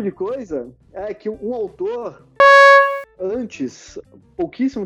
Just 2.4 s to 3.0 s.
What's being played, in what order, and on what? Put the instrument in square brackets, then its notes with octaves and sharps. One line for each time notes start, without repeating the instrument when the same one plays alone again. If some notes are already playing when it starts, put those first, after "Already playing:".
Already playing: [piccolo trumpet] C#5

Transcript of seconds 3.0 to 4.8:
antes, pouquíssimo